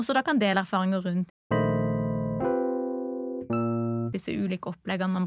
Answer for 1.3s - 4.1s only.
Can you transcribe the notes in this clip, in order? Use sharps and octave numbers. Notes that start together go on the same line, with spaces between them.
A#1 D#3 A3 C5 D#5 B5
C4 F4 G4 B4
A#2 E6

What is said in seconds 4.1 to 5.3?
disse ulike oppleggene man